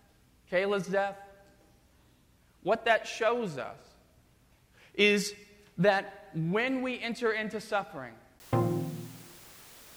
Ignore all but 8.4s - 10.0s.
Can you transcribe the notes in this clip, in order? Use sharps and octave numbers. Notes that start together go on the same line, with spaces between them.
A#2 D#3 F3 C4 F4